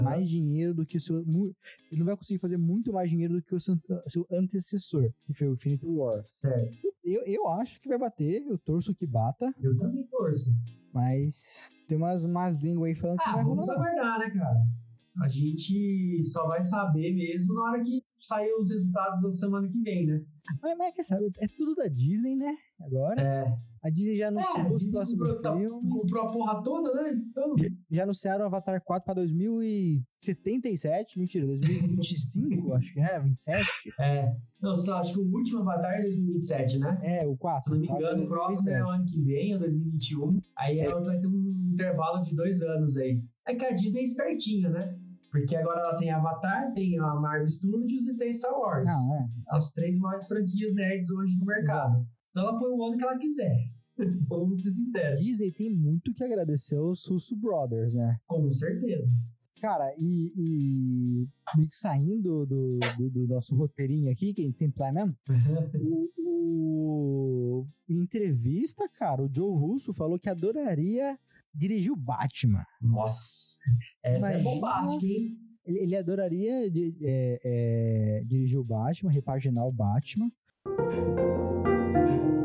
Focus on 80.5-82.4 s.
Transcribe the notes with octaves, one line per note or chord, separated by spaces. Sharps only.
G4
F3 A#4
F2 A#4
F3
C5
F2
F2 C5
F2
A#3 G4
F2
D#3 F4
C3
D#3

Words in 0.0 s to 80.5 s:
mais dinheiro do que o seu. Ele não vai conseguir fazer muito mais dinheiro do que o seu, seu antecessor, que foi o Infinity War. Certo. Eu, eu acho que vai bater, eu torço que bata. Eu também torço. Mas tem umas, umas línguas aí falando ah, que vai rolar. Vamos aguardar, né, cara? A gente só vai saber mesmo na hora que sair os resultados da semana que vem, né? Mas, mas quer saber, é tudo da Disney, né? Agora. É. A Disney já anunciou É, os Disney próximos comprou, tá- filmes. comprou a porra toda, né? Então, Já anunciaram Avatar 4 pra 2077. Mentira, 2025, acho que é, 27. é. Não, só acho que o último Avatar é 2027, né? É, o Se 4. não me engano, o próximo é o ano que vem, ou 2021. Aí ela vai ter um intervalo de dois anos aí. É que a Disney é espertinha, né? Porque agora ela tem Avatar, tem a Marvel Studios e tem Star Wars. Não, é. As três maiores franquias nerds hoje no mercado. Então ela põe o ano que ela quiser. Vamos ser sinceros. Disney tem muito que agradecer aos Susso Brothers, né? Com certeza. Cara, e, e meio que saindo do, do, do nosso roteirinho aqui, que a gente sempre vai mesmo, o, o- em entrevista, cara, o Joe Russo falou que adoraria dirigir o Batman. Nossa. Essa é Imagina. bombástica, hein? Ele, ele adoraria de- é, é, dirigir o Batman, repaginar o Batman.